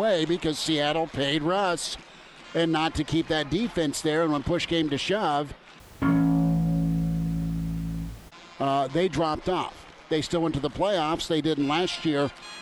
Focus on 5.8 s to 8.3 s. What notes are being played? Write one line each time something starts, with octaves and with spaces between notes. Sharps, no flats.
A1 C#4